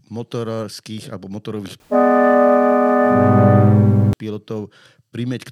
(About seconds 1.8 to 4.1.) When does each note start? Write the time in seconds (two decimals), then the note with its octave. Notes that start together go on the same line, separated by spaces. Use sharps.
1.92 G#3 B3 D5
3.08 G#2 B2 G3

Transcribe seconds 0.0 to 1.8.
motorských alebo motorových